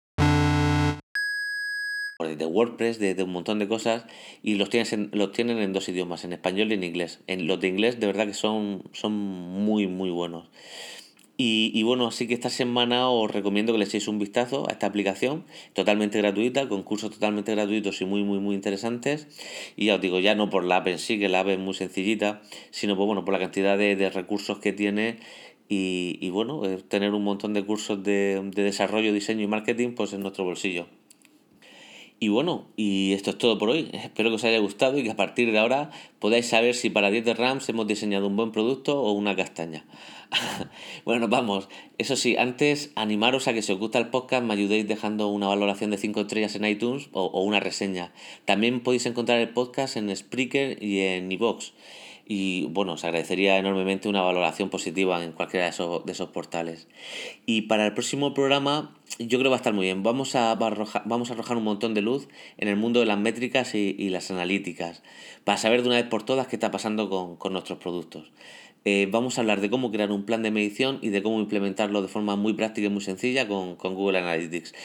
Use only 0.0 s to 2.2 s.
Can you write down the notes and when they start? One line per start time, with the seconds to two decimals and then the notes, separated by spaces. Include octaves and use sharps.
0.18 F2 D3 D4
1.15 G#6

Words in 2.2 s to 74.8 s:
de WordPress, de, un montón de cosas, y los, tienes los tienen en dos idiomas, en español y en inglés. En los de inglés de verdad que son, son muy, muy buenos. Y, bueno, así que esta semana os recomiendo que le echéis un vistazo a esta aplicación, totalmente gratuita, con cursos totalmente gratuitos y muy, muy, muy interesantes. Y ya os digo, ya no por la app en sí, que la app es muy sencillita, sino por, bueno, por la cantidad de, recursos que tiene y, bueno, eh, tener un montón de cursos de, de desarrollo, diseño y marketing pues en nuestro bolsillo. Y bueno, y esto es todo por hoy. Espero que os haya gustado y que a partir de ahora podáis saber si para 10 de Rams hemos diseñado un buen producto o una castaña. bueno, vamos. Eso sí, antes animaros a que si os gusta el podcast me ayudéis dejando una valoración de 5 estrellas en iTunes o, una reseña. También podéis encontrar el podcast en Spreaker y en iVoox. y bueno, os agradecería enormemente una valoración positiva en cualquiera de esos, de esos portales. Y para el próximo programa yo creo que va a estar muy bien. Vamos a, arrojar, vamos a arrojar un montón de luz en el mundo de las métricas y, las analíticas para saber de una vez por todas qué está pasando con, con nuestros productos. Eh, vamos a hablar de cómo crear un plan de medición y de cómo implementarlo de forma muy práctica y muy sencilla con, con Google Analytics.